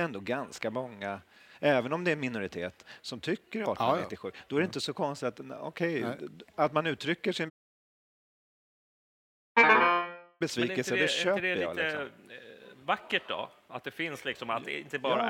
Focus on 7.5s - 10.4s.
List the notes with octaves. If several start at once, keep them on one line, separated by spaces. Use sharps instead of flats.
A#3
D#3
A3
B2
F3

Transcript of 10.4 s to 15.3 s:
besvikelse, inte det, är köper inte det jag. lite Liksom. eh, vackert då? Att det finns liksom, att det inte bara Ja.